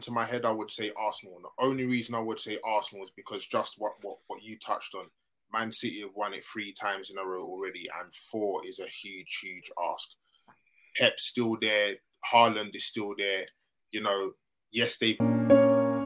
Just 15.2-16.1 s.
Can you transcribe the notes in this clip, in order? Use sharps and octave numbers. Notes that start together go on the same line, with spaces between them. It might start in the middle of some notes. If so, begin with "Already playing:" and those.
Already playing: A#2 A#3 C#4 D4
C#4 C#5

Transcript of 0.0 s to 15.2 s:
to my head, I would say Arsenal. And the only reason I would say Arsenal is because just what, what, what you touched on. Man City have won it three times in a row already, and four is a huge, huge ask. Pep's still there, Haaland is still there. You know, yes, they've